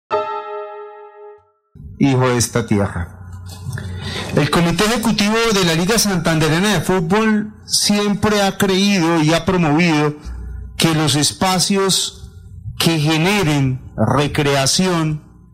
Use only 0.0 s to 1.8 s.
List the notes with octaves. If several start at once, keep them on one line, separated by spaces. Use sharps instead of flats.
G#4 D#5 A5 E6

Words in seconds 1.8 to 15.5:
hijo de esta tierra. El Comité Ejecutivo de la Liga Santanderena de Fútbol siempre ha creído y ha promovido que los espacios que generen recreación,